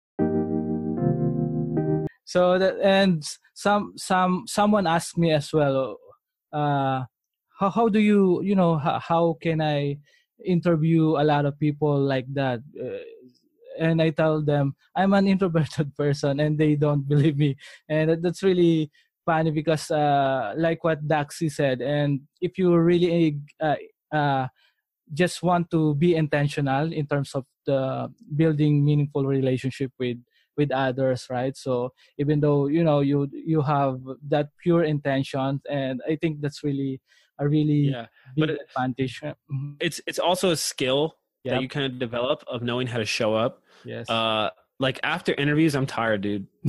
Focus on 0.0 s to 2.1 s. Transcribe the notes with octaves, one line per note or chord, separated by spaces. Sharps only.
G2 F3 A#3 D#4 G4
C2 C3 D#3 G3 A#3 C4 F4
D#2 D#3 G3 D#4 G4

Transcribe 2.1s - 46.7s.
So that and some some someone asked me as well. Uh, how how do you you know how, how can I interview a lot of people like that? Uh, and I tell them I'm an introverted person and they don't believe me. And that's really funny because uh, like what Daxy said, and if you really uh, uh, just want to be intentional in terms of the building meaningful relationship with with others right so even though you know you you have that pure intention and i think that's really a really yeah, big but it, advantage mm-hmm. it's it's also a skill yep. that you kind of develop of knowing how to show up. Yes. Uh, like after interviews, I'm tired, dude.